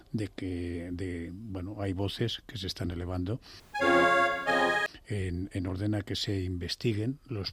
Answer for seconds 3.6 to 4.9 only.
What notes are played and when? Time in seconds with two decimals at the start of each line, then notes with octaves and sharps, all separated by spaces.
3.74 G#5
3.80 F2 C#3 F3 C#5 F5
4.46 F2 C#3 F3 D#5 G#5